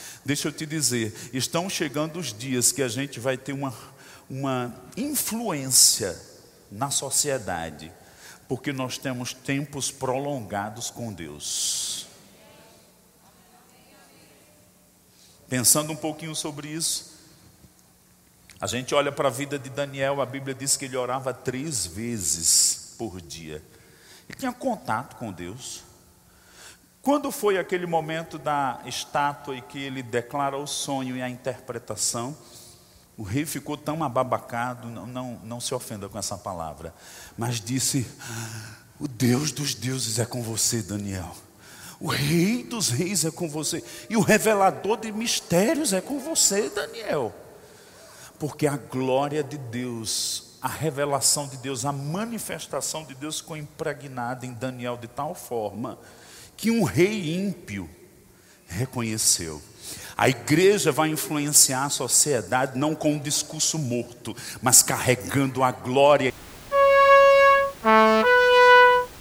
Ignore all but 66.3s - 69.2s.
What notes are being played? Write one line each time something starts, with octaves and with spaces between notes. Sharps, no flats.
C#5
A3
B4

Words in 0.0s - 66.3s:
Deixa eu te dizer, estão chegando os dias que a gente vai ter uma, uma influência na sociedade, porque nós temos tempos prolongados com Deus. Pensando um pouquinho sobre isso, a gente olha para a vida de Daniel, a Bíblia diz que ele orava três vezes por dia. Ele tinha contato com Deus. Quando foi aquele momento da estátua e que ele declara o sonho e a interpretação, o rei ficou tão ababacado, não, não, não se ofenda com essa palavra, mas disse: O Deus dos deuses é com você, Daniel. O rei dos reis é com você. E o revelador de mistérios é com você, Daniel. Porque a glória de Deus, a revelação de Deus, a manifestação de Deus ficou impregnada em Daniel de tal forma que um rei ímpio reconheceu. A igreja vai influenciar a sociedade não com um discurso morto, mas carregando a glória